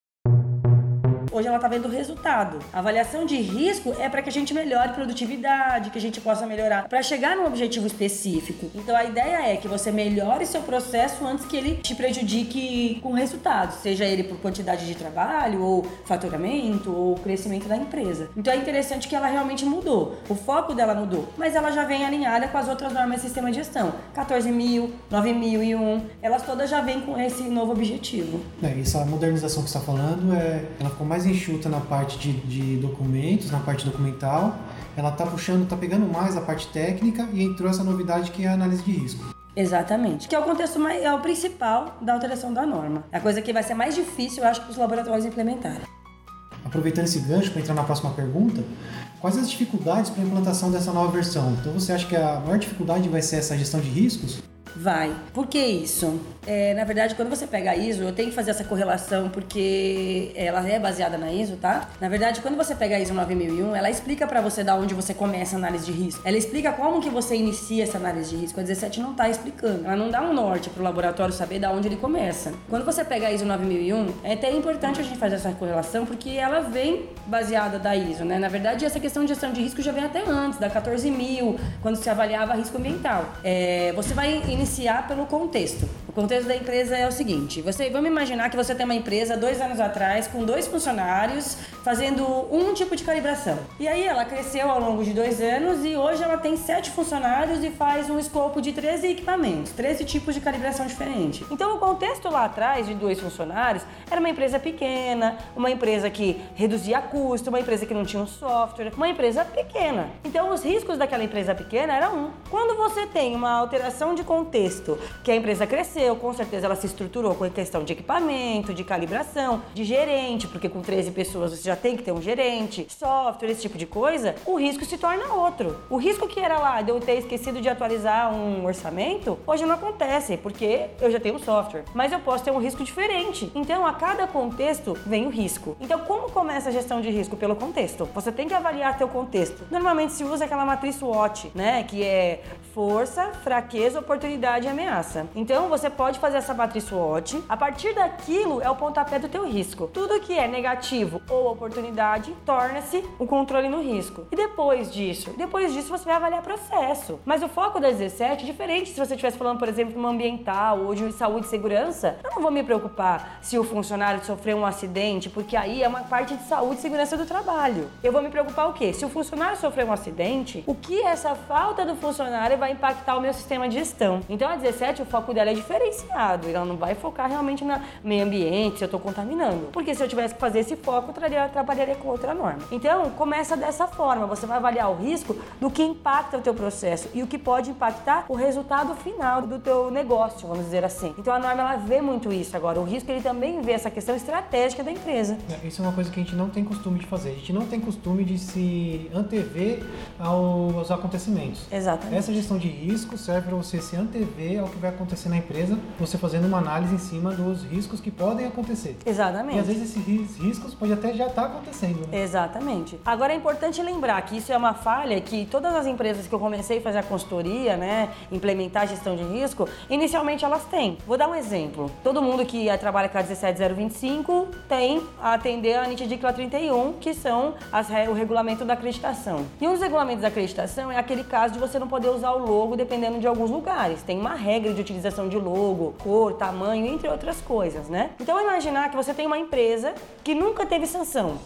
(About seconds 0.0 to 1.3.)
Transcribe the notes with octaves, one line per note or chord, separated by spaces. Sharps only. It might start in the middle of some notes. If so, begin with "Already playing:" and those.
B2
B2
C3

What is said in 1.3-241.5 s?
Hoje ela está vendo o resultado. A avaliação de risco é para que a gente melhore produtividade, que a gente possa melhorar para chegar num objetivo específico. Então a ideia é que você melhore seu processo antes que ele te prejudique com resultados, seja ele por quantidade de trabalho ou faturamento ou crescimento da empresa. Então é interessante que ela realmente mudou. O foco dela mudou, mas ela já vem alinhada com as outras normas de sistema de gestão. 14.000, 9.001, elas todas já vêm com esse novo objetivo. É, essa modernização que está falando, é, ela ficou mais enxuta na parte de, de documentos, na parte documental. Ela está puxando, está pegando mais a parte técnica e entrou essa novidade que é a análise de risco. Exatamente. Que é o contexto mais, é o principal da alteração da norma. É a coisa que vai ser mais difícil, eu acho, para os laboratórios implementarem. Aproveitando esse gancho para entrar na próxima pergunta, quais as dificuldades para a implantação dessa nova versão? Então você acha que a maior dificuldade vai ser essa gestão de riscos? Vai. Por que isso? É, na verdade, quando você pega a ISO, eu tenho que fazer essa correlação porque ela é baseada na ISO, tá? Na verdade, quando você pega a ISO 9001, ela explica para você da onde você começa a análise de risco. Ela explica como que você inicia essa análise de risco. A 17 não tá explicando. Ela não dá um norte pro laboratório saber da onde ele começa. Quando você pega a ISO 9001, é até importante a gente fazer essa correlação porque ela vem baseada da ISO, né? Na verdade, essa questão de gestão de risco já vem até antes, da 14.000, quando se avaliava risco ambiental. É, você vai iniciar pelo contexto. O contexto da empresa é o seguinte: você vamos imaginar que você tem uma empresa dois anos atrás com dois funcionários fazendo um tipo de calibração. E aí ela cresceu ao longo de dois anos e hoje ela tem sete funcionários e faz um escopo de 13 equipamentos, 13 tipos de calibração diferente. Então o contexto lá atrás de dois funcionários era uma empresa pequena, uma empresa que reduzia custo, uma empresa que não tinha um software, uma empresa pequena. Então os riscos daquela empresa pequena eram um. Quando você tem uma alteração de contexto, que a empresa cresceu, com certeza ela se estruturou com a questão de equipamento, de calibração, de gerente, porque com 13 pessoas você já tem que ter um gerente, software, esse tipo de coisa, o risco se torna outro. O risco que era lá de eu ter esquecido de atualizar um orçamento, hoje não acontece, porque eu já tenho um software. Mas eu posso ter um risco diferente. Então, a cada contexto vem o risco. Então, como começa a gestão de risco? Pelo contexto. Você tem que avaliar teu contexto. Normalmente se usa aquela matriz SWOT, né? Que é força, fraqueza, oportunidade e ameaça. Então, você pode fazer essa matriz SWOT. A partir daquilo é o pontapé do teu risco. Tudo que é negativo ou oportunidade torna-se um controle no risco. E depois disso? Depois disso você vai avaliar processo. Mas o foco da 17 é diferente se você estivesse falando, por exemplo, de uma ambiental ou de saúde e segurança. Eu não vou me preocupar se o funcionário sofreu um acidente, porque aí é uma parte de saúde e segurança do trabalho. Eu vou me preocupar o quê? Se o funcionário sofreu um acidente, o que essa falta do funcionário vai impactar o meu sistema de gestão? Então a 17, o foco dela é diferenciado. Ela não vai focar realmente no meio ambiente, se eu estou contaminando. Porque se eu tivesse que fazer esse foco, eu traria, trabalharia com outra norma. Então, começa dessa forma. Você vai avaliar o risco do que impacta o teu processo e o que pode impactar o resultado final do teu negócio, vamos dizer assim. Então, a norma ela vê muito isso agora. O risco ele também vê essa questão estratégica da empresa. É, isso é uma coisa que a gente não tem costume de fazer. A gente não tem costume de se antever aos acontecimentos. Exatamente. Essa gestão de risco serve para você se antever ao que vai acontecer na empresa coisa você fazendo uma análise em cima dos riscos que podem acontecer. Exatamente. E às vezes esses riscos pode até já estar tá acontecendo. Né? Exatamente. Agora é importante lembrar que isso é uma falha que todas as empresas que eu comecei a fazer a consultoria, né, implementar a gestão de risco, inicialmente elas têm. Vou dar um exemplo. Todo mundo que trabalha com a 17025 tem a atender a NIT DICLA 31, que são as, o regulamento da acreditação. E um dos regulamentos da acreditação é aquele caso de você não poder usar o logo dependendo de alguns lugares. Tem uma regra de utilização de logo, cor, tamanho, entre outras coisas, né? Então imaginar que você tem uma empresa que nunca teve sanção.